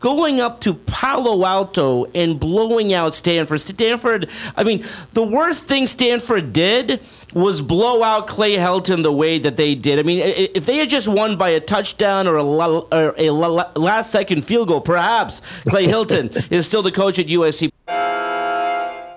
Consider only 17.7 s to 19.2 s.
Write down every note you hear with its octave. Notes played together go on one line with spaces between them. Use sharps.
E2 E3 F3 F5